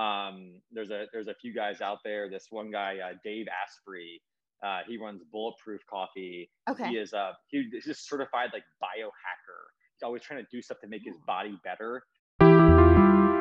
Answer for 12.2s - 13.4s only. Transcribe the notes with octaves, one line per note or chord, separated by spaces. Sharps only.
E3 E4 G4
E4 G4
E2
F4
G3 E4